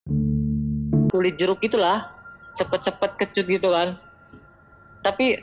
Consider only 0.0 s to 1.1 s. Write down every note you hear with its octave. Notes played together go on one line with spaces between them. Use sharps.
D2 D3 A3
D3 A3 E4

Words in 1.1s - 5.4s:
kulit jeruk itulah cepet-cepet kecut gitu kan. Tapi